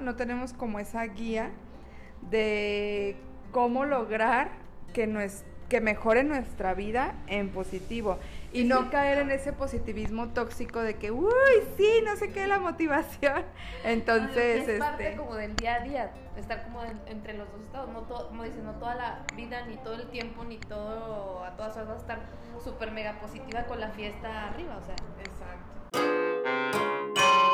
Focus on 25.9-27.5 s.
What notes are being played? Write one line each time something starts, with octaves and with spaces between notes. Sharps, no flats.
F3 B3 D4 G#4
C3
C#3 G#3 F4
F#3 G3 F4 C6 D#7 F#7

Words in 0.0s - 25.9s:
No tenemos como esa guía de cómo lograr que nuestro que mejore nuestra vida en positivo y no caer en ese positivismo tóxico de que, uy, sí, no sé qué, la motivación. Entonces, es parte este, como del día a día, estar como en- entre los dos estados, no todo, como dicen, no toda la vida, ni todo el tiempo, ni todo, a todas horas vas a estar súper mega positiva con la fiesta arriba, o sea, Exacto.